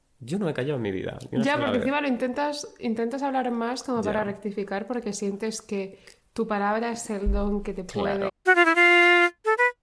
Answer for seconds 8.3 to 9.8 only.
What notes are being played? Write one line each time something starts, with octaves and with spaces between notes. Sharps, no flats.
F#4
F4
E4
F4
A4
B4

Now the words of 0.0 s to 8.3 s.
yo no me he callado en mi vida. ya, porque vez. encima lo intentas, intentas hablar más como Ya. para rectificar, porque sientes que tu palabra es el don que te Claro.